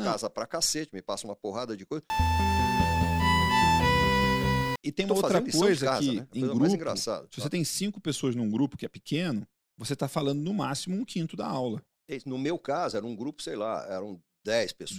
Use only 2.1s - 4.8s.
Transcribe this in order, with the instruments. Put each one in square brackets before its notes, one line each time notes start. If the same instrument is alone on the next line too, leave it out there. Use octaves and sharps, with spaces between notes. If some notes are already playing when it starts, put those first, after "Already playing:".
Already playing: [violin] A5
[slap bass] E2
G3
B2
E2
E2
[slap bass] G3 [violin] B5
[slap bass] B2
[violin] A5
[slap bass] E2
[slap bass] C2 [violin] B4
[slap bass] G3
C3
[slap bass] C2 [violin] B4